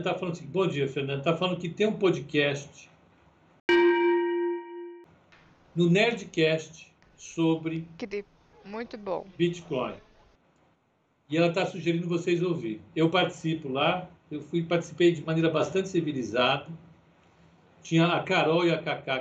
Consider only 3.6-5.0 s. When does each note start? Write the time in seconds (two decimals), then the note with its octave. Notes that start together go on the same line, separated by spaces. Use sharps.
3.69 F4